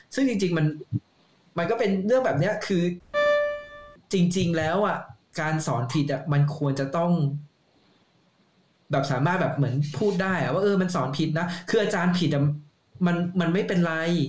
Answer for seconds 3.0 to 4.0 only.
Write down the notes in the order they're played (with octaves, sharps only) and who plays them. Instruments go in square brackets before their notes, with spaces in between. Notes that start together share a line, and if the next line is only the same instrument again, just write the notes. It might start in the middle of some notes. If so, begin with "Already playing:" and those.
[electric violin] D5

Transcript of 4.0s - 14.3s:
จริง ๆ แล้วอะการสอนผิดอะมันควรจะต้องแบบสามารถแบบเหมือนพูดได้อะว่าเออมันสอนผิดนะคืออาจารย์ผิดอะมันมันไม่เป็นไร